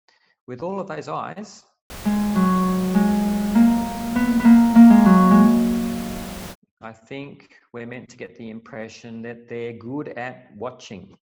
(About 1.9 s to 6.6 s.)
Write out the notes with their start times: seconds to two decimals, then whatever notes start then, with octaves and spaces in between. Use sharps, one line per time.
2.05 G#3
2.35 F#3
2.95 G#3
3.55 A#3
4.16 B3
4.40 B3
4.45 A#3
4.75 A#3
4.90 G#3
5.05 F#3
5.31 G#3